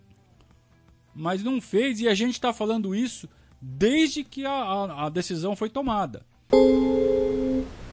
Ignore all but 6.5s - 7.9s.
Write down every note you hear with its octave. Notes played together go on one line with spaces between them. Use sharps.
C4 G#4 A4 C5